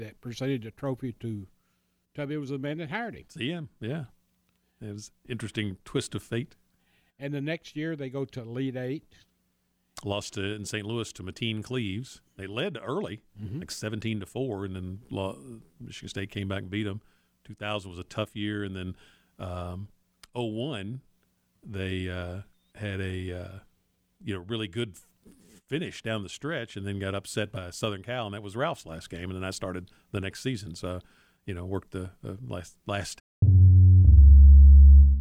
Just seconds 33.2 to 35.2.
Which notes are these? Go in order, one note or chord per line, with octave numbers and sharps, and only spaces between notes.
F#2
C#2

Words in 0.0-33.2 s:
that presented the trophy to Tubby was the man that hired him. See him, yeah. It was interesting twist of fate. And the next year they go to Elite Eight. Lost to, in St. Louis to Mateen Cleaves. They led early, mm-hmm. like 17 to 4, and then Michigan State came back and beat them. 2000 was a tough year, and then um, 01, they uh, had a uh, you know really good finish down the stretch and then got upset by Southern Cal, and that was Ralph's last game. And then I started the next season. So, you know, worked the, the last, last